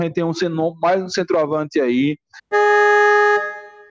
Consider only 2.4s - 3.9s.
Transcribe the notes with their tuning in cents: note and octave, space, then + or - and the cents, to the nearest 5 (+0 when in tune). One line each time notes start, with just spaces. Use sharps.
G#4 +0 D#5 -35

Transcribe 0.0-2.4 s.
a gente tem um, mais um centroavante aí